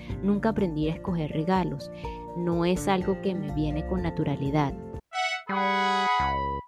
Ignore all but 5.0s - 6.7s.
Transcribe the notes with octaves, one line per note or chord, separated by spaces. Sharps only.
E5 F#5
G3 G#4 F#5 B5
C#2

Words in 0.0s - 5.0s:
nunca aprendí a escoger regalos, no es algo que me viene con naturalidad.